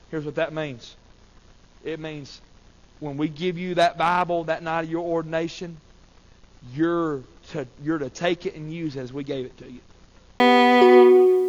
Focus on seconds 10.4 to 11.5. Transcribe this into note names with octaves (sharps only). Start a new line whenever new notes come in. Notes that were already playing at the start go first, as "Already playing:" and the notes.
Already playing: B3 G4
F#4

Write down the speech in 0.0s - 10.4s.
Here's what that means. It means when we give you that Bible that night of your ordination, you're to, you're to take it and use it as we gave it to you.